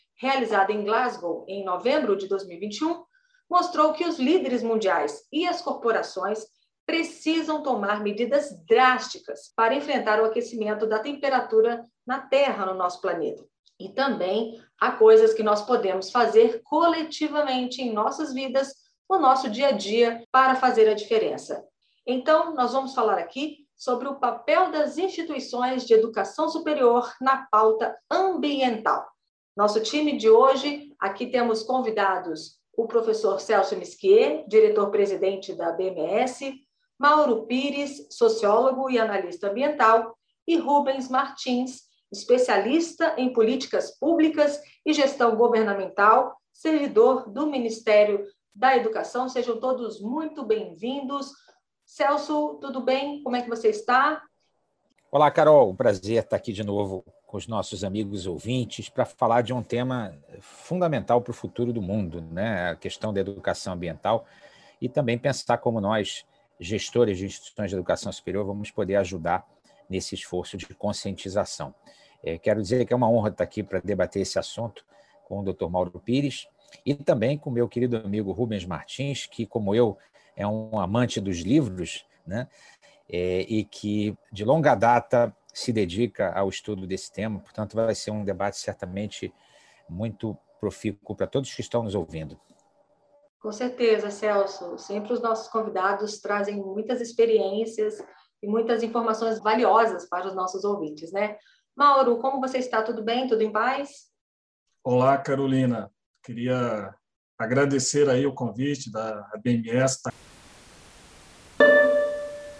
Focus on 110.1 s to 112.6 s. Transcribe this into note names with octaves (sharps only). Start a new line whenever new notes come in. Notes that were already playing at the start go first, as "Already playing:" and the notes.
D5